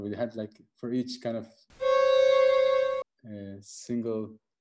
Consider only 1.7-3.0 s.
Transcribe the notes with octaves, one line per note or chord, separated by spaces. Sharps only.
C5 C#5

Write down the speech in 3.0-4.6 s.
uh, single